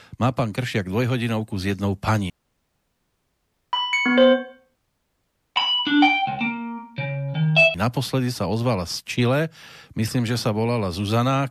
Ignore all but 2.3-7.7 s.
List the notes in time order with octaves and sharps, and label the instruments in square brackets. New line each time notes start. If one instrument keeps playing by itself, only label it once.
[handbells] B5
C#7
B3
C5
[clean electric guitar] B5
D4
G5
C#2
A#3
C#3
D#3
E5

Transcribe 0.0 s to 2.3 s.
má pán Kršiak dvojhodinovku s jednou pani.